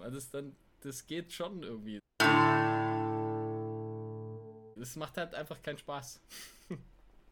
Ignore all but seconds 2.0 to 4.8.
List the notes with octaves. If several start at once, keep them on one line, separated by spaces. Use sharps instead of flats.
A2 D3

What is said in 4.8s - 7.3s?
Das macht halt einfach keinen Spaß.